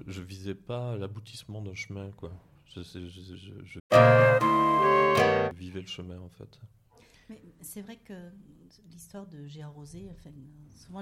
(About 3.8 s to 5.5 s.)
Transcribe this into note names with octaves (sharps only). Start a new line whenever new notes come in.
D2 A#2 C#3 A#3 C5 D5 D#5 F5
D2 E4 C6
G4 C#5
G2 D#3 B3